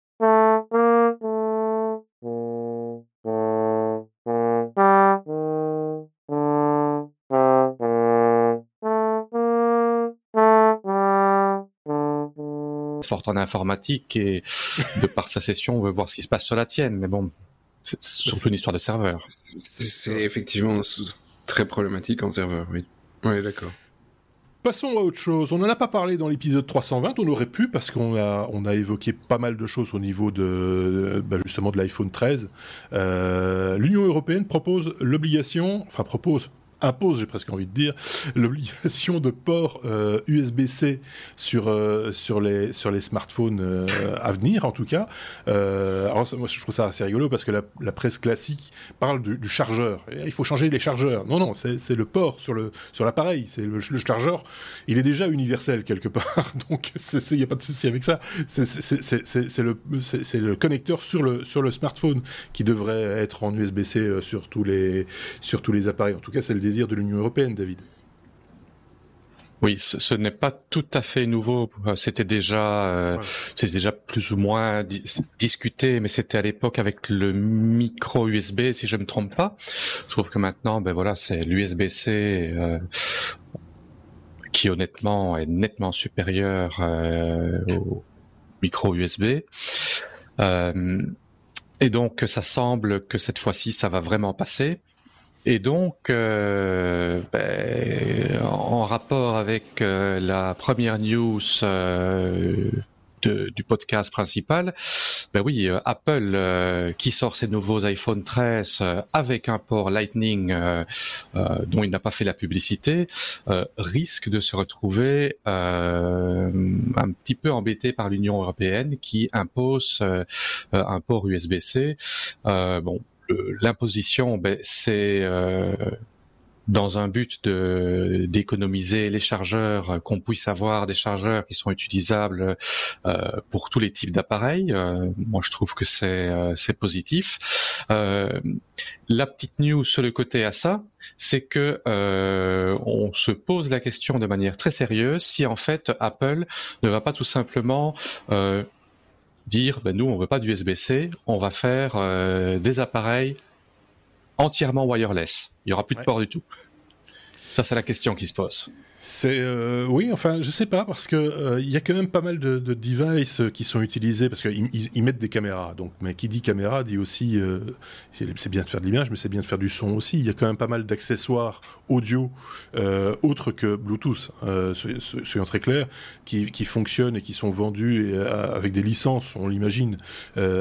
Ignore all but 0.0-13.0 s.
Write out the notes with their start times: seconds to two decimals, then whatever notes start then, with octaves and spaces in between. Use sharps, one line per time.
0.21 A3
0.72 A#3
1.23 A3
2.24 A#2
3.26 A2
4.27 A#2
4.77 G3
5.28 D#3
6.29 D3
7.31 C3
7.82 A#2
8.83 A3
9.34 A#3
10.36 A3
10.86 G3
11.88 D3
12.38 D3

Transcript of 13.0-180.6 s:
forte en informatique et de par sa session veut voir ce qui se passe sur la tienne. Mais bon, c'est surtout une histoire de serveur. C'est effectivement très problématique en serveur, oui. Oui, d'accord. Passons à autre chose. On n'en a pas parlé dans l'épisode 320, on aurait pu parce qu'on a, on a évoqué pas mal de choses au niveau de, bah, justement de l'iPhone 13. Euh, L'Union européenne propose l'obligation, enfin propose, impose, j'ai presque envie de dire, l'obligation de port euh, USB-C sur euh, sur les sur les smartphones euh, à venir, en tout cas. alors moi, je trouve ça assez rigolo parce que la, la presse classique parle du, du, chargeur. il faut changer les chargeurs. Non, non, c'est le port sur le sur l'appareil. C'est le, le, chargeur. Il est déjà universel quelque part, donc il n'y a pas de souci avec ça. C'est le c'est le connecteur sur le sur le smartphone qui devrait être en USB-C sur tous les sur tous les appareils. En tout cas, c'est le de l'Union européenne, David. Oui, ce, n'est pas tout à fait nouveau. C'était déjà, euh, déjà plus ou moins discuté, mais c'était à l'époque avec le micro USB, si je me trompe pas. Sauf que maintenant, ben voilà, c'est l'USB-C euh, qui honnêtement est nettement supérieur euh, au micro USB. et donc, ça semble que cette fois-ci, ça va vraiment passer. Et donc, euh, ben, en rapport avec euh, la première news euh, du podcast principal, ben oui, Apple qui sort ses nouveaux iPhone 13 avec un port Lightning dont il n'a pas fait la publicité, risque de se retrouver un petit peu embêté par l'Union européenne qui impose un port USB-C. bon, l'imposition, ben, c'est euh, dans un but de d'économiser les chargeurs, euh, qu'on puisse avoir des chargeurs qui sont utilisables euh, pour tous les types d'appareils. moi, je trouve que c'est c'est positif. la petite news sur le côté à ça, c'est que on se pose la question de manière très sérieuse si en fait Apple ne va pas tout simplement dire ben nous on veut pas d'USB-C, on va faire euh, des appareils entièrement wireless. Il y aura plus de port du tout. Ça c'est la question qui se pose. C'est euh, oui, enfin, je sais pas parce que euh, il y a quand même pas mal de, de devices qui sont utilisés parce qu'ils ils, mettent des caméras. Donc, mais qui dit caméra dit aussi euh, c'est bien de faire de l'image, mais c'est bien de faire du son aussi. Il y a quand même pas mal d'accessoires audio autres que Bluetooth, soyons très clairs, qui, fonctionnent et qui sont vendus avec des licences, on l'imagine,